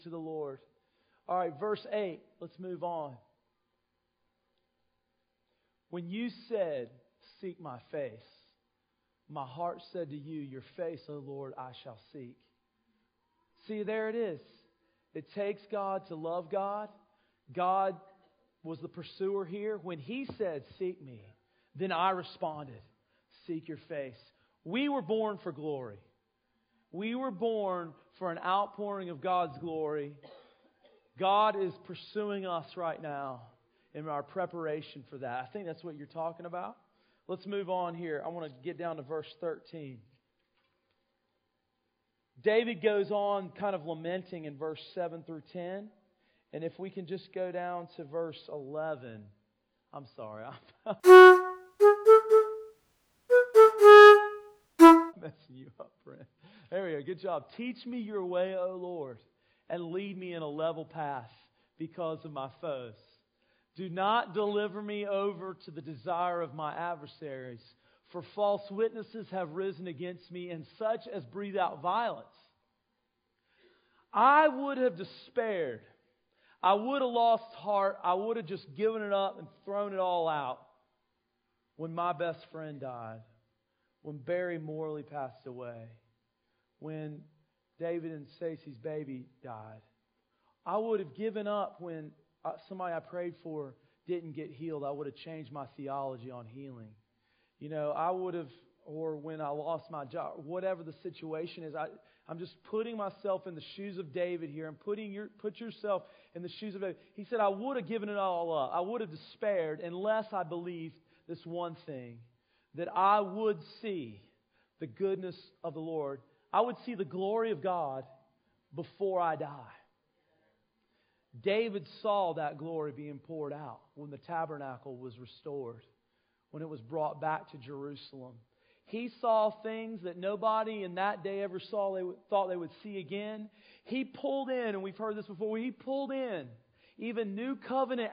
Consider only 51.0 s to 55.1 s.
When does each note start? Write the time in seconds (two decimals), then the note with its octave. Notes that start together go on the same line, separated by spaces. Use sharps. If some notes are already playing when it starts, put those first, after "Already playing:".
51.06 F#4
51.80 G#4
52.06 A4
52.30 A4
53.30 B4
53.55 A4
53.80 G#4
54.80 E4